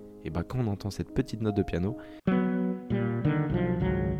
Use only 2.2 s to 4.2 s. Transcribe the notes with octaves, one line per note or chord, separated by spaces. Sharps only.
F#3 B3
A#2 G3
D3 D#3
B1 D#3 F3
G#1 C#2 F#3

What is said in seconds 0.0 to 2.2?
et bah quand on entend cette petite note de piano,